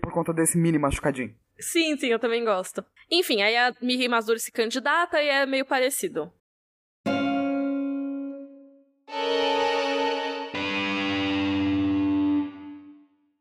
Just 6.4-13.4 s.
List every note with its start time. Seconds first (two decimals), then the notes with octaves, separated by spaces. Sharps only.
7.06 C#4 C5 F5
9.10 C#4 A4 A#4 D#5 F#6
10.55 D4 B4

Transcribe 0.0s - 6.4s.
por conta desse mini machucadinho. Sim, sim, eu também gosto. Enfim, aí a Miri Mazur se candidata e é meio parecido.